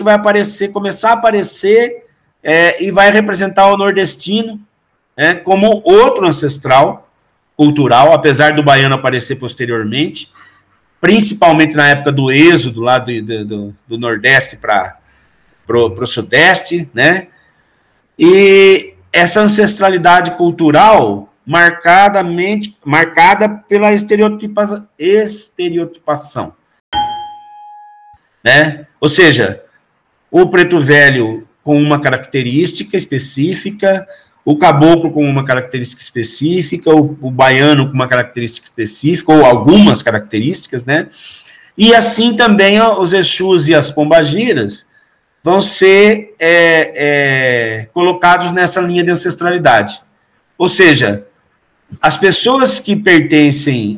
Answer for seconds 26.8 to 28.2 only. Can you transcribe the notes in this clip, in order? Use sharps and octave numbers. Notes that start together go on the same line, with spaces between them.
G#5 G7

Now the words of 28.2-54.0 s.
né? Ou seja, o preto velho com uma característica específica, o caboclo com uma característica específica, o, o, baiano com uma característica específica, ou algumas características, né? E assim também os Exus e as pombagiras vão ser é, é, colocados nessa linha de ancestralidade. Ou seja, as pessoas que pertencem